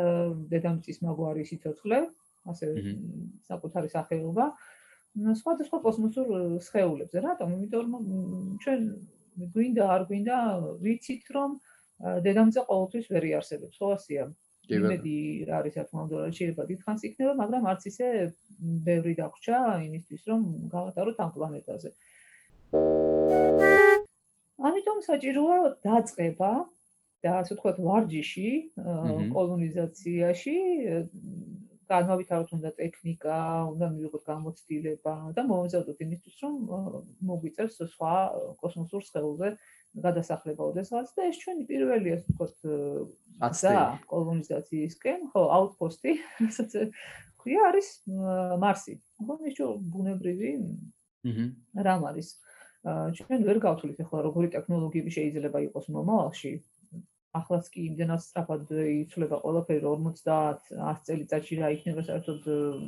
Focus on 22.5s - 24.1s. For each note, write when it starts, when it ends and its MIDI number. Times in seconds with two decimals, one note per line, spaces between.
22.73 23.73 39
23.29 23.49 78
23.58 23.93 67
23.77 23.95 68